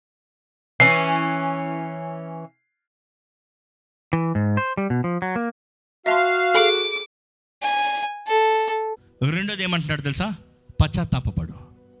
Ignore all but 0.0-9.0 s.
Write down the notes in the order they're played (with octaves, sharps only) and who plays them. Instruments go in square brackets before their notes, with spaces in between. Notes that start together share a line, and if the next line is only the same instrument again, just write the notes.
[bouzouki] E3 C#4 [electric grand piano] C7
[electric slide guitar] E3
G#2
C5
G3
B2
F3
F#3
A#3
[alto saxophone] F#4 [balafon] E5 A5 C6 [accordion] F5
[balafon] G#4 A4 [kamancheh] D6
[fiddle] G#5
A4